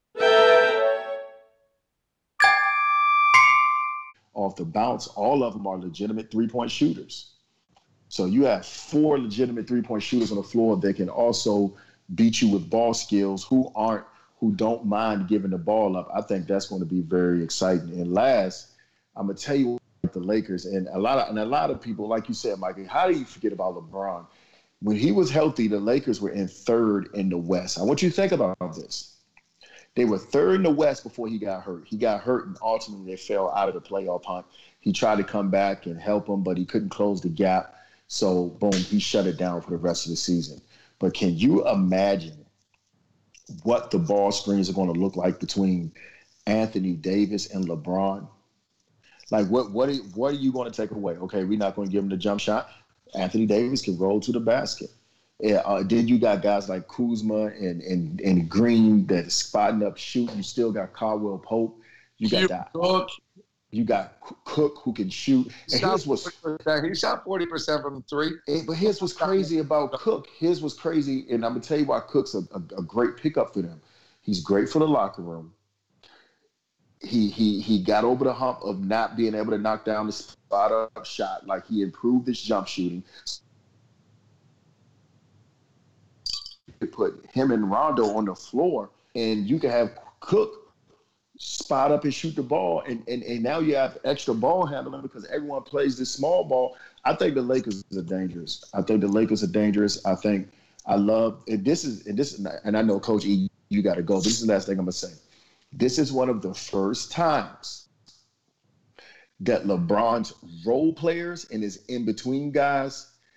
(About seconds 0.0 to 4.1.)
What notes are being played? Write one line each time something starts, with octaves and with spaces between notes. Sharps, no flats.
A4 B4 E5 G5 A5 A#5
C#5
G5 D6 G#6 A6
C6 C7 C#7